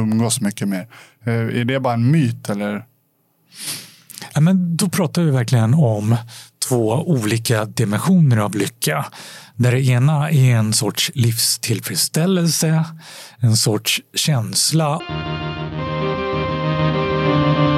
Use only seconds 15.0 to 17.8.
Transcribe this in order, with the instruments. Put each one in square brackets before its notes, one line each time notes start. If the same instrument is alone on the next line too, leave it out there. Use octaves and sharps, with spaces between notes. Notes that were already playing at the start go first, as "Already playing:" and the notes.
Already playing: [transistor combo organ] F4
D#2
D#2
D#2
D#2
D#2
C4
D#2
G3
G3
D#2
D#2
D#3
D#2
G3 C4
D#2
D3
D#2
D3